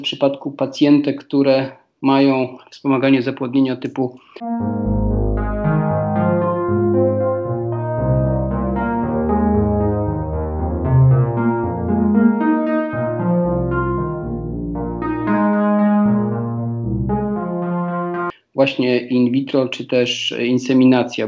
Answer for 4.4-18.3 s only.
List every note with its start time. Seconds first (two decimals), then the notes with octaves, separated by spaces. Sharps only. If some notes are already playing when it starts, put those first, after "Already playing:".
Already playing: A#3
4.60 G#2
4.85 G#1
5.11 G#1
5.37 G#3
5.64 D#3
5.90 G#2
6.16 F3
6.41 F4
6.68 G#2
6.94 C4
7.20 F4
7.45 A#2
7.72 D#4
7.97 C2
8.24 C2
8.51 A#2
8.76 A#3
9.03 D#2
9.29 G#3
9.55 G#2
9.80 D#4
10.07 D#2
10.33 D#2
10.59 F2
10.85 C3
11.11 A#2
11.37 A#3
11.63 F2
11.88 G#3
12.14 A#3
12.40 D#4
12.67 D#4
12.93 A#2
13.19 F3
13.44 C2
13.71 F4
13.98 D#3
14.22 A#1
14.50 A#1
14.75 A#2
15.02 D#4
15.27 G#3
15.53 G#3
15.79 G#3
16.05 A#2
16.32 A#2
16.58 A#2
16.84 C2
17.09 G#3
17.36 F3
17.62 F3
17.88 F3
18.14 F3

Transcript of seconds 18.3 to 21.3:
właśnie in vitro czy też inseminacja,